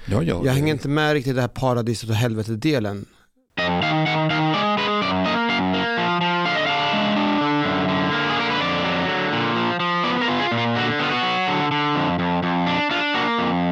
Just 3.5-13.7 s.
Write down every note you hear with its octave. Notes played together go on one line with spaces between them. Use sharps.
F2 D#5
D#3 F5
D#3 F#5
D#3 F5
G#3 D5
G#3 B4
F#2 D5
A#3 D#5
F#2 F5
A#3
F3
F3
D3 F5
D#5
D4 F5
G#3
D4
D3
F#2
D3
A#3
G#4
D3 A#4
B4
F2 D5
F#3
D3
A#2
F3
F3
B3 D5
A#4
F4
G#4
A#2
F4
D3 F#4
B3 F4
F#4
F#3
D3
D3
F2
F2
F2
D4
D4 F4
A#3 F#4
F2